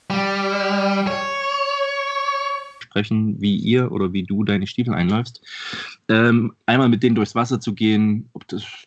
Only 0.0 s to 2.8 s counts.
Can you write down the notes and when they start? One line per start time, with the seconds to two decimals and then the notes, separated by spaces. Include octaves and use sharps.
0.10 G3
1.07 C#5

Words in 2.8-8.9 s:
sprechen, wie ihr oder wie du deine Stiefel einläufst. Ähm, einmal mit denen durchs Wasser zu gehen, das,